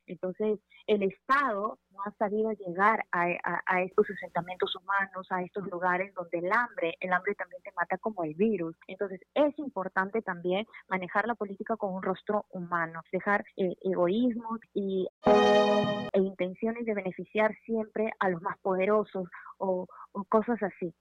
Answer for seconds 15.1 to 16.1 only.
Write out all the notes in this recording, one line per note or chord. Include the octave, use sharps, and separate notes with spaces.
G#3 B3 D#5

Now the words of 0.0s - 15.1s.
Entonces, el Estado no ha sabido llegar a, estos asentamientos humanos, a estos lugares donde el hambre, el hambre también te mata como el virus. Entonces, es importante también manejar la política con un rostro humano, dejar eh, egoísmos y,